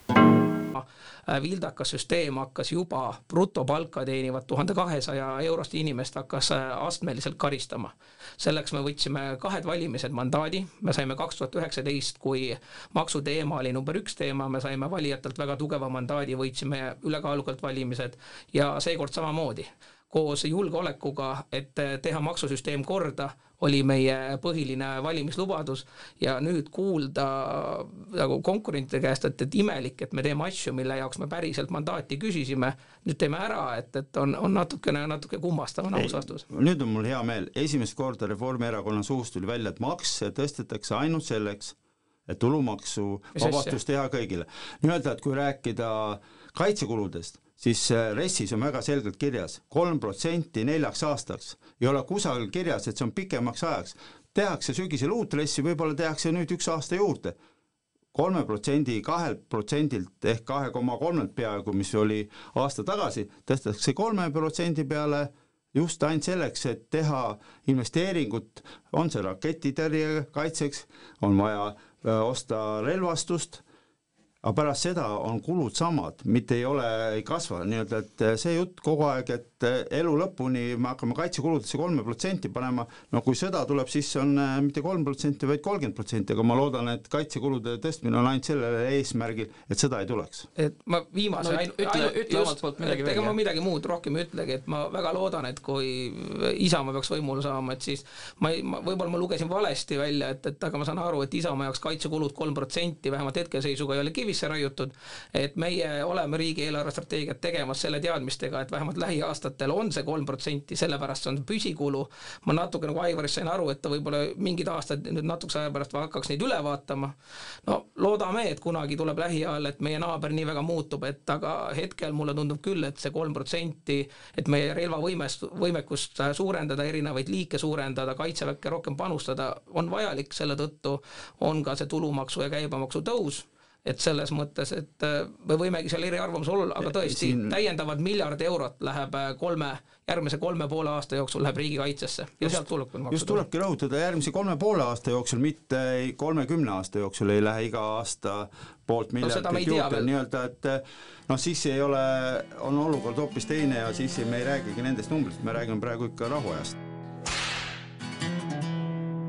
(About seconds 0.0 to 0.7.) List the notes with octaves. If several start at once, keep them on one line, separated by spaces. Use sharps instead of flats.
B2
A#2 E3 G3 A#3 D#4 G#4